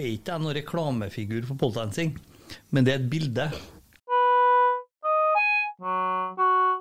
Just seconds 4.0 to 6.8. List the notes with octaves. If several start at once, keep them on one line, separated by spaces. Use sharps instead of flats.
B4
D#5
G#5
F#3
F#4